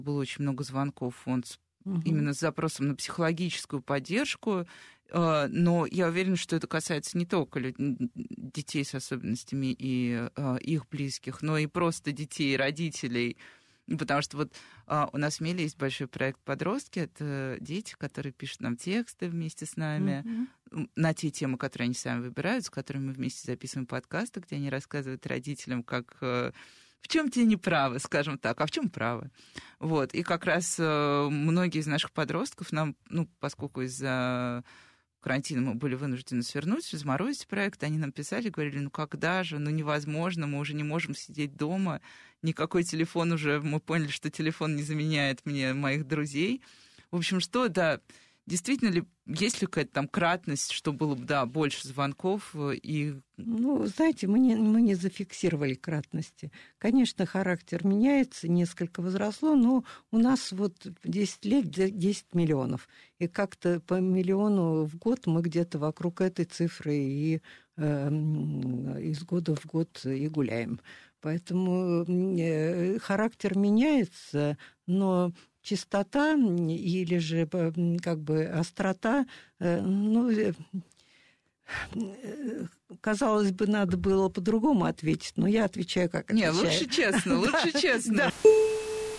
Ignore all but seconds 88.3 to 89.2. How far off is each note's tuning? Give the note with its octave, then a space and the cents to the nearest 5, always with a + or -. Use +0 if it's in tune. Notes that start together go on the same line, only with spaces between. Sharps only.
A4 -20